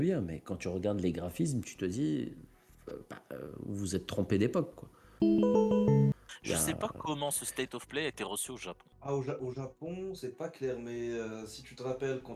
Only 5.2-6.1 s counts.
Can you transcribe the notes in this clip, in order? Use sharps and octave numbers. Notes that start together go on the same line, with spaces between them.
G#3 E4
G#3 B4
G#3 A4
G#3 B4
C#3 A4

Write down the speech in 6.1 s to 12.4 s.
Je a- sais pas comment ce State of Play a été reçu au Japon. Ah, au, Ja- au Japon, c'est pas clair, mais euh, si tu te rappelles, quand